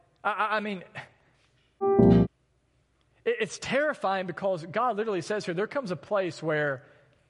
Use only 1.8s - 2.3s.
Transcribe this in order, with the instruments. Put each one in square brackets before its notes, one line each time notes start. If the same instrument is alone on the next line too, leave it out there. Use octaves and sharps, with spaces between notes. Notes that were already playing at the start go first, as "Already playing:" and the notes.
Already playing: [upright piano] G4
C2 A#2 F3